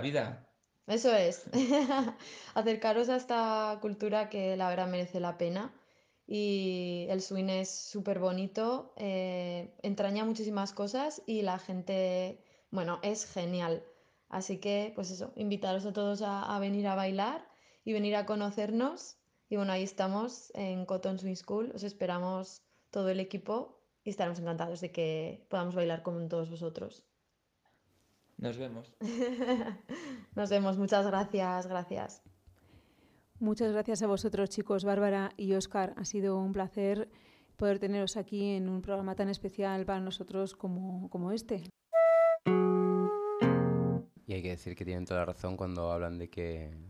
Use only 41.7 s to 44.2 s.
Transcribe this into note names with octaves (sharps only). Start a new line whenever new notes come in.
E5
F#3 G#4
F2 C3 A#3